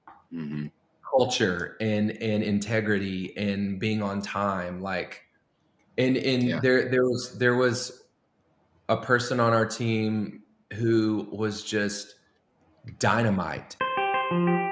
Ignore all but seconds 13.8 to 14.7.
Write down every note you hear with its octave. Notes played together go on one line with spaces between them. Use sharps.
C5
G4
C5
F3
G4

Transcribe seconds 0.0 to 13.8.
hmm culture and and integrity and being on time like and and Yeah. there there was there was a person on our team who was just dynamite.